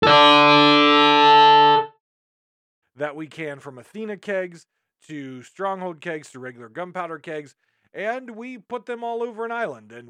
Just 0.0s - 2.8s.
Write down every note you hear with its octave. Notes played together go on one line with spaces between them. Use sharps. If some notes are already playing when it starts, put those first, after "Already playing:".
A4 D5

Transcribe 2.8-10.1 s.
that we can from Athena kegs to stronghold kegs to regular gunpowder kegs and we put them all over an island and